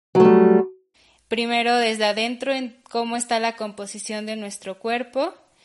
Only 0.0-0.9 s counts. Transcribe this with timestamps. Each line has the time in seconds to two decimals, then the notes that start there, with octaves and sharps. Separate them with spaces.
0.15 F#3
0.20 A3
0.25 G3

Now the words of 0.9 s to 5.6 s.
primero desde adentro en cómo está la composición de nuestro cuerpo,